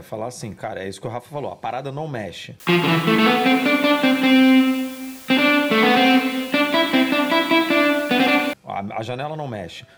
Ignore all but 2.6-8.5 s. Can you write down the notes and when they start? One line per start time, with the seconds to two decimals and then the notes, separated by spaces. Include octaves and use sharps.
2.69 F3
2.84 D3
2.88 E3
3.07 A3
3.19 A3
3.26 B3
3.46 C4
3.66 D4
3.84 D4
4.04 C4
4.23 C4
5.30 C4
5.38 D4
5.71 A3
5.83 B3
5.97 C4
6.54 D4
6.74 E4
6.93 C4
7.12 D4
7.31 E4
7.51 E4
7.70 D4
8.11 B3
8.20 C4
8.28 D4